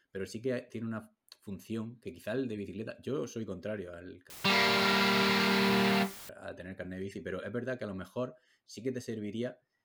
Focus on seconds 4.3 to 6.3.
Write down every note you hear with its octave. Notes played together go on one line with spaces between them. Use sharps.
G3 A#3